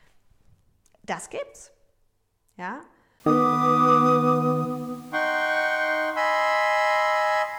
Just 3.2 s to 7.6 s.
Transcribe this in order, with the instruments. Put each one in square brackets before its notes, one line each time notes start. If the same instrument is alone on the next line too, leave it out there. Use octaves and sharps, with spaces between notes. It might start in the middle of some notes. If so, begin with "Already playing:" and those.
[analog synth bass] D#3 [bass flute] B3 [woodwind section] B4 D6 [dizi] D#6
[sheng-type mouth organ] D#4 F#5 G5 C6 C#6
D#5 G#5 B5 C6 E6